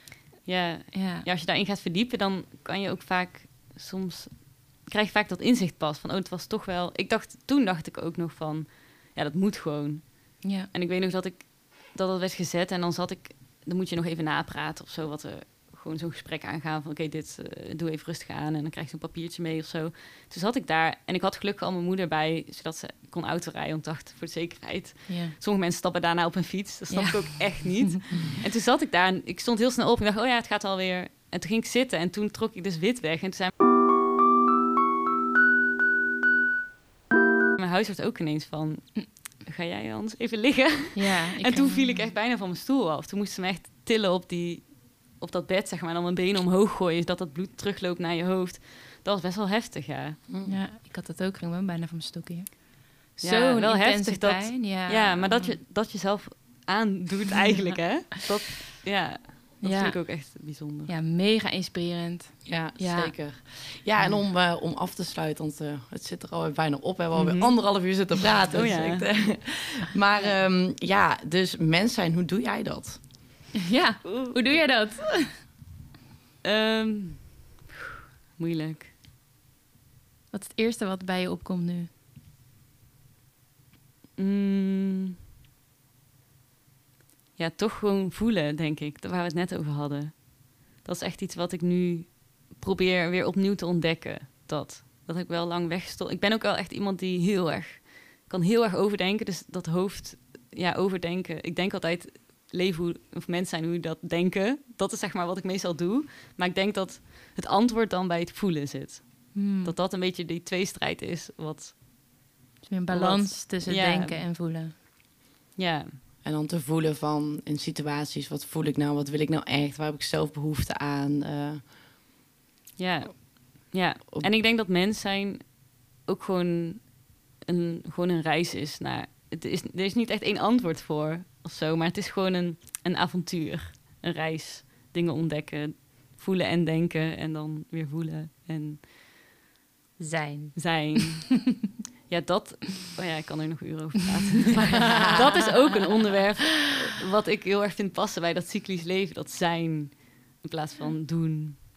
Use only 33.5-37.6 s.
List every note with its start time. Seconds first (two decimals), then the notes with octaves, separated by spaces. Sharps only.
33.60 B3 E4 G4 D6
33.89 C#6
34.19 D6
34.48 E6
34.77 C#6
35.07 E6
35.35 F#6
35.80 F#6
36.23 F#6
37.11 A#3 E4 G4 G6
37.40 F#6